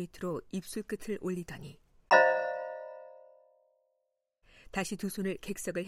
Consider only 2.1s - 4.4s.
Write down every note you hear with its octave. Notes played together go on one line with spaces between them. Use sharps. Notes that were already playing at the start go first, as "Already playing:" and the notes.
C5 D5 D#5 F5 A#5 B5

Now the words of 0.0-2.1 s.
밑으로 입술 끝을 올리더니